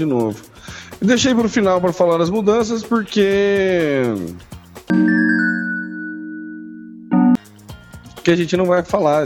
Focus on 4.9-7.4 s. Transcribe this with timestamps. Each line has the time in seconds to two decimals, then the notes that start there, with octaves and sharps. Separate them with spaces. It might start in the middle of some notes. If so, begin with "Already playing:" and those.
Already playing: F#3 A#3 D#4 G6
5.08 A6
5.18 G#6
5.29 G6
5.39 F#6
7.11 F#3 B3 D4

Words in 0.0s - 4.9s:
novo. Deixei pro final para falar as mudanças porque